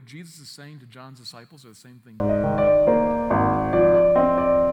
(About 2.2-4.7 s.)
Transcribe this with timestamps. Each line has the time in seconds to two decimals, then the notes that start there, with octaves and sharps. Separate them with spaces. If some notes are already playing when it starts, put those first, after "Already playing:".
Already playing: G#2 D5
2.29 D#5
2.44 D#3
2.58 D5
2.87 A#3 C5
3.30 G#1
3.73 F3 D5
3.95 D5
4.16 C4 D#5
4.38 D5